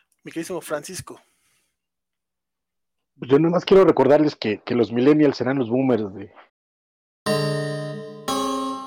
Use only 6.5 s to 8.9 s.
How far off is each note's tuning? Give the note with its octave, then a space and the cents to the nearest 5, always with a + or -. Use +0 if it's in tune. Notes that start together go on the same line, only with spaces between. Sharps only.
D3 +0 G#3 +0 A#5 -25
C4 +30 G#4 +0 C#5 +0